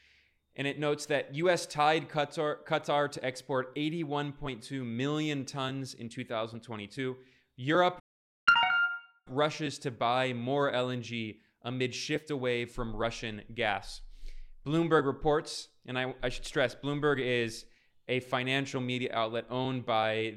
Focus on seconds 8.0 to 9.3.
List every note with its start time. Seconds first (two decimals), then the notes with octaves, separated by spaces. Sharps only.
8.48 F6
8.56 A#5
8.63 F#5
8.70 F6